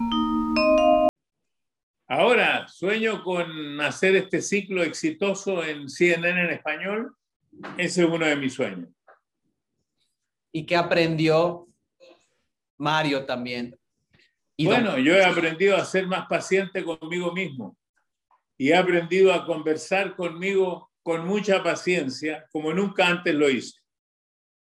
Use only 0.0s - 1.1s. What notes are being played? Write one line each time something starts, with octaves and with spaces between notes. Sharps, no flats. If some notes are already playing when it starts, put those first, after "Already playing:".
Already playing: A#3
D#4
C4 D#5
F5